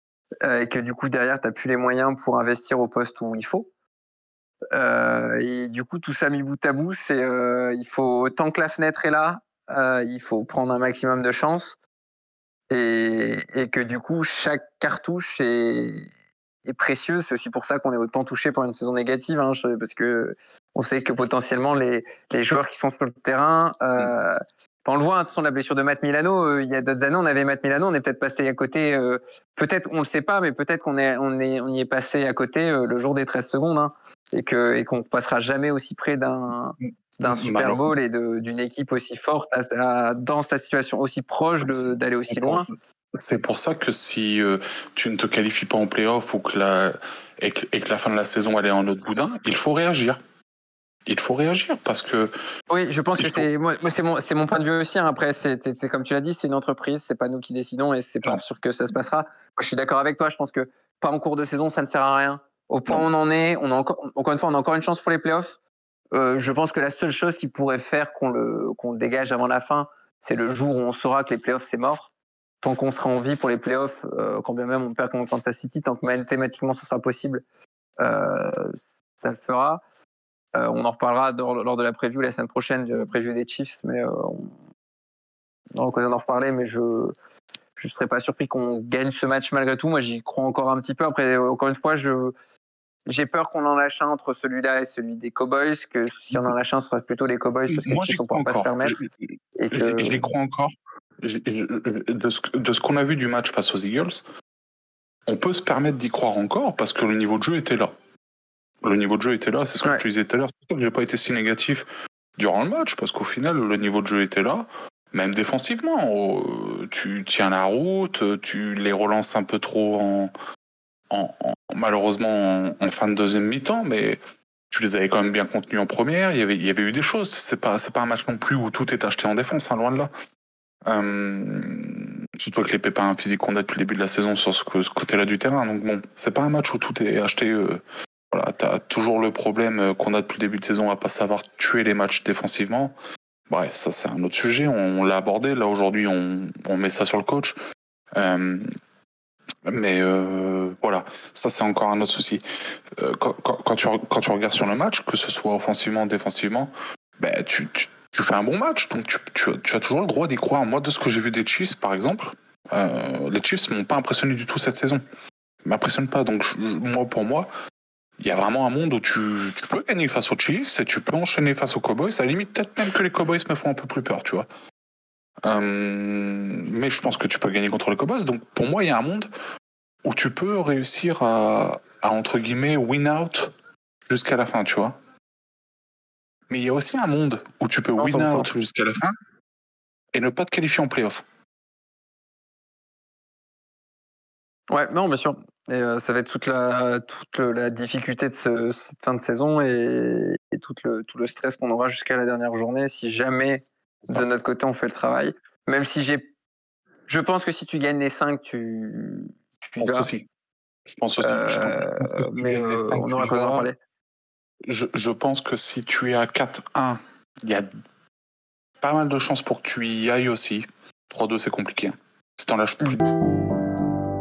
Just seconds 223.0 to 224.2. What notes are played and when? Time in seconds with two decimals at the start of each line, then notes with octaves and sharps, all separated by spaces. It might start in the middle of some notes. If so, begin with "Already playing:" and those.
Already playing: E3 E4 G4
223.21 G1
223.50 G2
223.79 G1